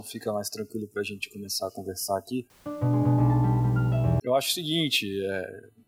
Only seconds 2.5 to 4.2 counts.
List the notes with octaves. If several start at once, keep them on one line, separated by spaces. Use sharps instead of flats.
D4
B2
G#3
B2
B1
A5
G3
G3
F6
E5
E2